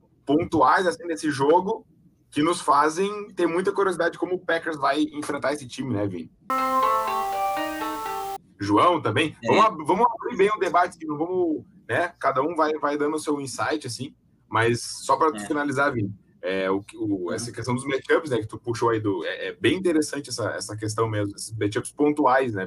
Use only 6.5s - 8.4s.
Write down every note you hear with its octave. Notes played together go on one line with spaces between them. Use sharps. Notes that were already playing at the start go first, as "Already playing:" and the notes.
Already playing: C4
C5
A3
G4
D5
D#4
A3
G4